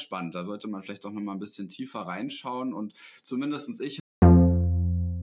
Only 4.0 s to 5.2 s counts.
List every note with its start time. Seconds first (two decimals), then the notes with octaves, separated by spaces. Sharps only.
4.22 F2 F3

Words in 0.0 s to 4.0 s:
spannend, da sollte man vielleicht doch noch mal ein bisschen tiefer reinschauen und zumindestens ich